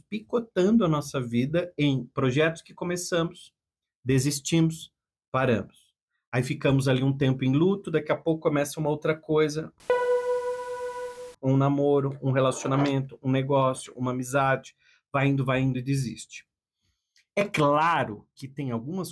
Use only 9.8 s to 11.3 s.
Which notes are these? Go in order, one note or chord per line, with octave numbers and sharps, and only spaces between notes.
B4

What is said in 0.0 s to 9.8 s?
picotando a nossa vida em projetos que começamos, desistimos, paramos. Aí ficamos ali um tempo em luto, daqui a pouco começa uma outra coisa,